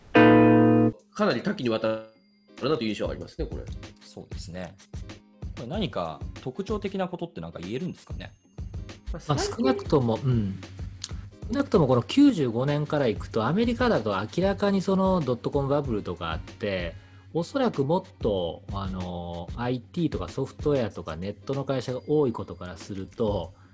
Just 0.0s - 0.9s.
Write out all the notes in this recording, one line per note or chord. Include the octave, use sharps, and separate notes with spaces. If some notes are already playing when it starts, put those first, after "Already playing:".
A#2 D#4 A4 B4 F5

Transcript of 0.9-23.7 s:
かなり多岐にわたるなという印象がありますね、これ。そうですね。これ何か特徴的なことってなんか言えるんですかね？まあ、少なくとも、うん。少なくともこの95年からいくと、アメリカだと明らかにそのドットコムバブルとかあって、おそらくもっとあの IT とかソフトウェアとかネットの会社が多いことからすると、